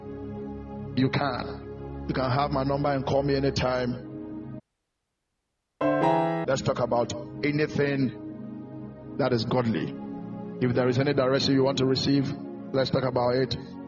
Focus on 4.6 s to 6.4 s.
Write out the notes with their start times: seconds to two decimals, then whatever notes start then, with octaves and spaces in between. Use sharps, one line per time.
5.81 D3 C5 E5
6.01 E3 G#4 E5 G5 A#5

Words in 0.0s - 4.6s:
you can. You can have my number and call me anytime.